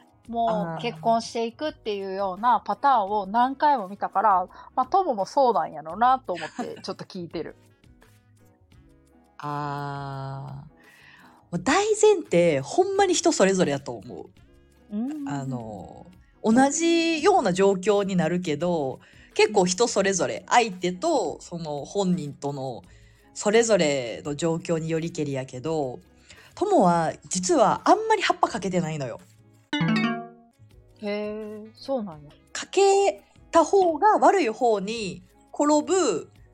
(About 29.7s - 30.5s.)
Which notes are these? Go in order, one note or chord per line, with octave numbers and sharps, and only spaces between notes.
D4
E3
A3
F#4
A#3